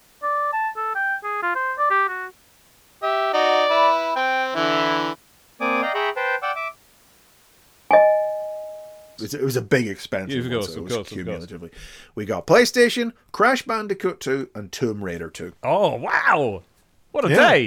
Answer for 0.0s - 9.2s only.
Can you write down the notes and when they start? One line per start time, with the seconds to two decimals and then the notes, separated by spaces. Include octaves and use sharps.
0.23 D5
0.53 A5
0.77 A4
0.95 G5
1.24 G#4
1.43 F4
1.55 C5
1.78 D5
1.90 G4
2.09 F#4
3.03 G4 E5
3.34 D#4 F#4 D5
3.70 E4 B4
4.16 C4 G5
4.55 D3 E3 E4
5.61 A#3 C4 D5 G#5 D6 D#6
5.82 D5 D#5 F5 G5 A#5
5.95 G#4 E5 G5 A#5 B5 C#6
6.16 B4 C5 G5 A5
6.42 D5 F#5 G5 D6 E6
6.56 E5 D6
7.91 D#5 G#5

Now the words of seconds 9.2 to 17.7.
those- it was a big expense. Yeah, of course, so of it was course, of course. cumulatively. We got PlayStation, Crash Bandicoot 2, and Tomb Raider 2. oh wow! What a Yeah, day!